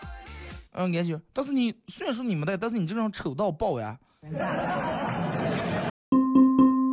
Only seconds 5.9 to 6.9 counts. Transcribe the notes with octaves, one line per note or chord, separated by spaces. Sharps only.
C4
C4
C4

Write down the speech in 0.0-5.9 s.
嗯，安检，但是你虽然说你没带，但是你这种丑到爆呀，